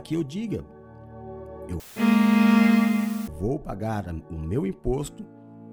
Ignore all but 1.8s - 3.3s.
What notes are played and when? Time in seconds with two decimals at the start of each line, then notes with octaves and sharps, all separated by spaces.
1.98 G#3 A#3